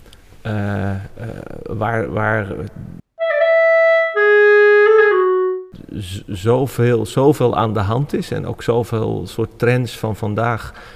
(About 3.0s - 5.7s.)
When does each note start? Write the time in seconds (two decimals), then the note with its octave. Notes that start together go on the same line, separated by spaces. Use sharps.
3.20 E5
3.31 D5
3.41 E5
4.16 G#4
4.86 A4
4.98 G#4
5.11 F#4